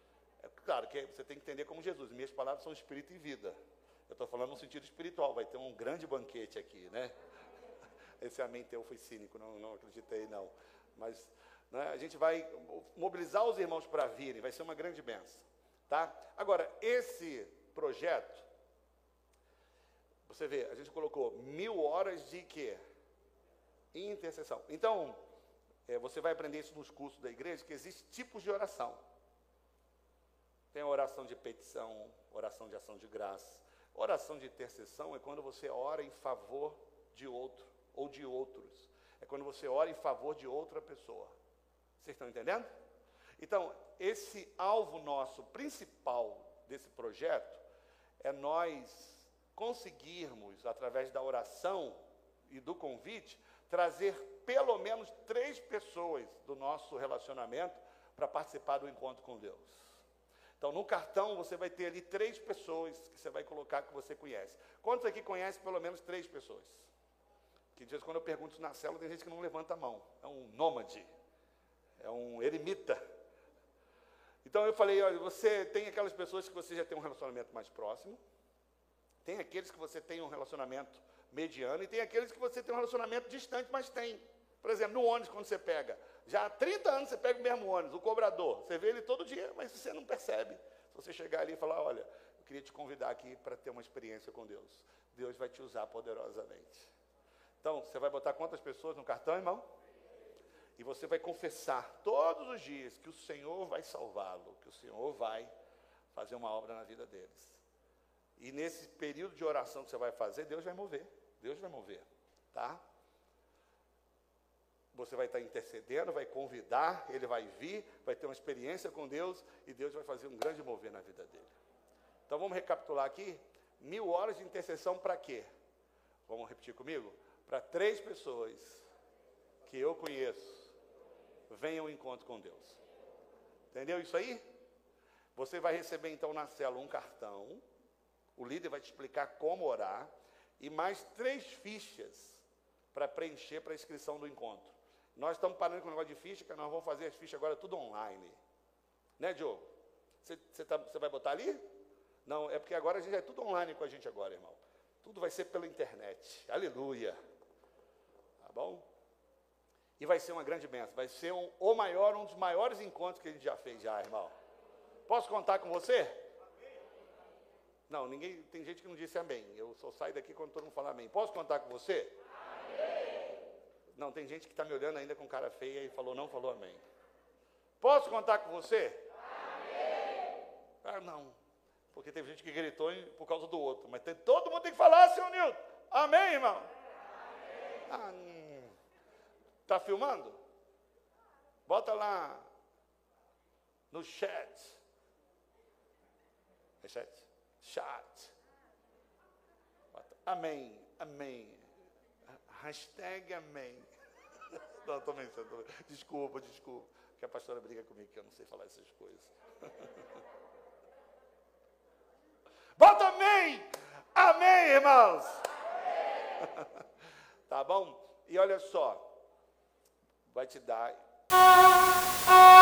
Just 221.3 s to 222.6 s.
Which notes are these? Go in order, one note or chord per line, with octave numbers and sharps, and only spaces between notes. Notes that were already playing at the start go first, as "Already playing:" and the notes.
Already playing: F#4
F#4